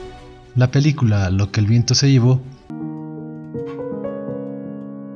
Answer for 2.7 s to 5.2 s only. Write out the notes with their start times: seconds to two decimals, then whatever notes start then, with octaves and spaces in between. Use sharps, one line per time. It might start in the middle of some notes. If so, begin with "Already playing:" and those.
Already playing: D#3 A#3 A#4
2.80 D#3
3.17 A#3
3.54 C#3 A#4
3.79 B4
3.91 G#3
4.04 C#5
4.28 C#3 B4
4.65 G#3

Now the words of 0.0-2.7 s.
La película Lo que el viento se llevó